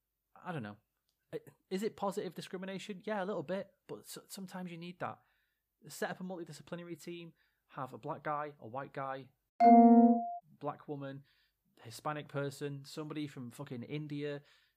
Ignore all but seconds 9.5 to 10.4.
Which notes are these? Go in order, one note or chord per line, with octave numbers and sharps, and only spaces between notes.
A#3 B3 F5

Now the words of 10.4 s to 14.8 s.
black woman, Hispanic person, somebody from fucking India,